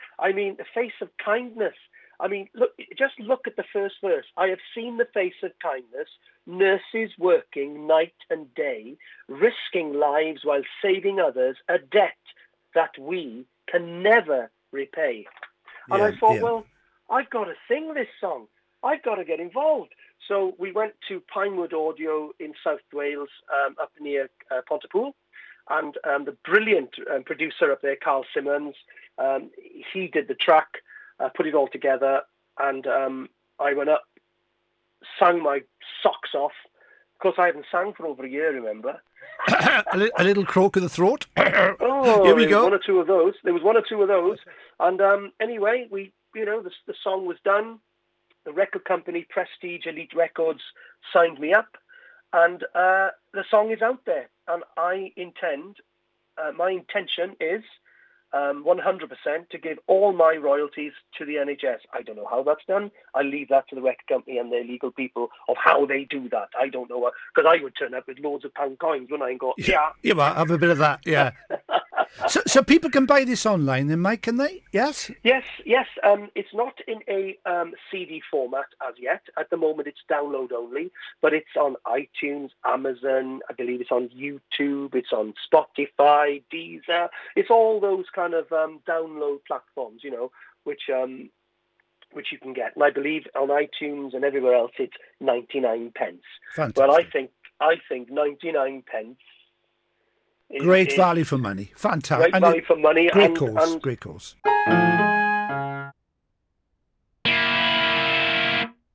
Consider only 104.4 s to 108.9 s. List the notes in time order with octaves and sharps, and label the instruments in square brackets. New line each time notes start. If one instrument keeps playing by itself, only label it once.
[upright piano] G#4 A#5 [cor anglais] G#5
[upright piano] A2 E3 F3
G#3
C#3
[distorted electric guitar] A#3 E4